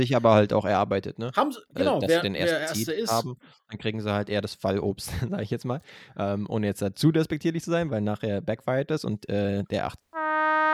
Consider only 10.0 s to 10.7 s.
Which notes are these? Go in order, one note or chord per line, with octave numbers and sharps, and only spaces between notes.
D#4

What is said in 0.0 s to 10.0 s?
sich aber halt auch erarbeitet, ne? Haben sie, genau, äh, dass wer, sie den wer ersten Erste Seed ist. haben, dann kriegen sie halt eher das Fallobst, sage ich jetzt mal. Ähm, ohne jetzt dazu despektierlich zu sein, weil nachher backfired ist und äh, der 8